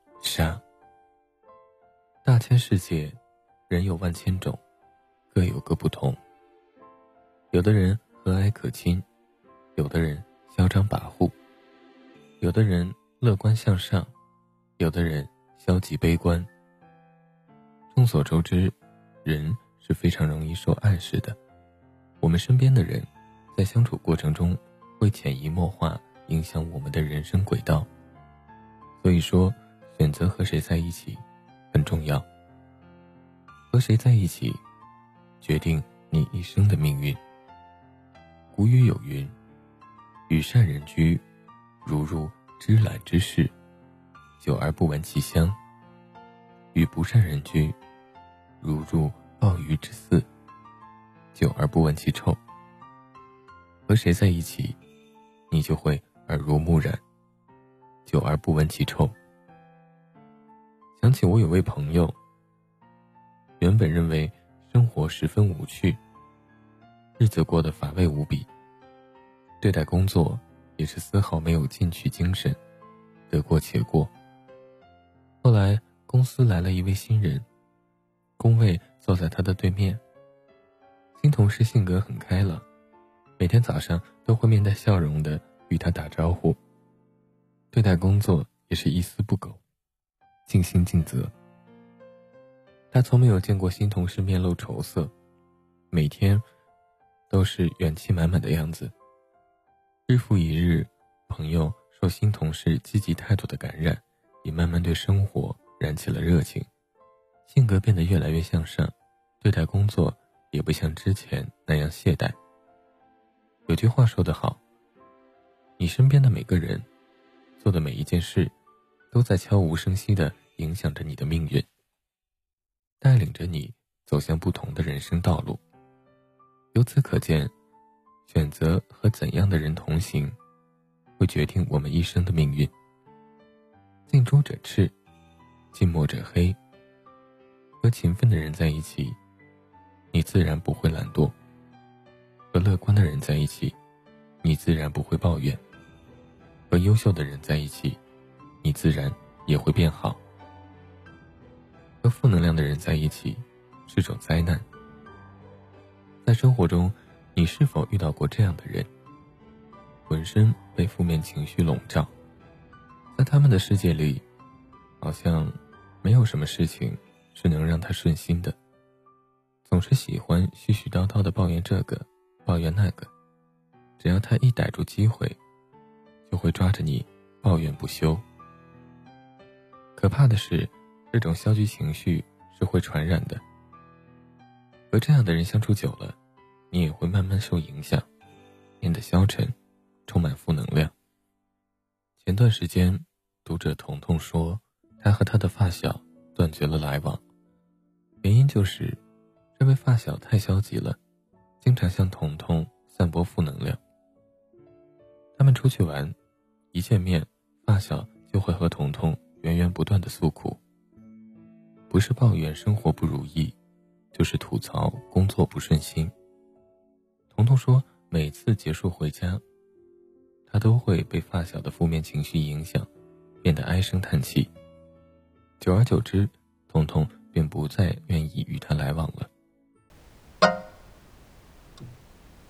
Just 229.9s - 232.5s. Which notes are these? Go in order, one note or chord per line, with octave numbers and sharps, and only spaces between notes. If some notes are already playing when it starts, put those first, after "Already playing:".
C5 D#5 F5 F#5 A#5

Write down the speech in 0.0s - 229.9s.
沙。大千世界，人有万千种，各有各不同。有的人和蔼可亲，有的人嚣张跋扈，有的人乐观向上，有的人消极悲观。众所周知，人是非常容易受暗示的。我们身边的人，在相处过程中，会潜移默化影响我们的人生轨道。所以说，选择和谁在一起很重要。和谁在一起，决定你一生的命运。古语有云：“与善人居，如入芝兰之室，久而不闻其香；与不善人居，如入鲍鱼之肆。”久而不闻其臭，和谁在一起，你就会耳濡目染；久而不闻其臭。想起我有位朋友，原本认为生活十分无趣，日子过得乏味无比，对待工作也是丝毫没有进取精神，得过且过。后来公司来了一位新人，工位坐在他的对面。新同事性格很开朗，每天早上都会面带笑容的与他打招呼。对待工作也是一丝不苟，尽心尽责。他从没有见过新同事面露愁色，每天都是元气满满的样子。日复一日，朋友受新同事积极态度的感染，也慢慢对生活燃起了热情，性格变得越来越向上，对待工作。也不像之前那样懈怠。有句话说得好：“你身边的每个人，做的每一件事，都在悄无声息的影响着你的命运，带领着你走向不同的人生道路。”由此可见，选择和怎样的人同行，会决定我们一生的命运。近朱者赤，近墨者黑。和勤奋的人在一起。你自然不会懒惰，和乐观的人在一起，你自然不会抱怨；和优秀的人在一起，你自然也会变好。和负能量的人在一起是种灾难。在生活中，你是否遇到过这样的人？浑身被负面情绪笼罩，在他们的世界里，好像没有什么事情是能让他顺心的。总是喜欢絮絮叨叨的抱怨这个，抱怨那个，只要他一逮住机会，就会抓着你抱怨不休。可怕的是，这种消极情绪是会传染的。和这样的人相处久了，你也会慢慢受影响，变得消沉，充满负能量。前段时间，读者彤彤说，他和他的发小断绝了来往，原因就是。这位发小太消极了，经常向彤彤散播负能量。他们出去玩，一见面，发小就会和彤彤源源不断的诉苦，不是抱怨生活不如意，就是吐槽工作不顺心。彤彤说，每次结束回家，他都会被发小的负面情绪影响，变得唉声叹气。久而久之，彤彤便不再愿意与他来往了。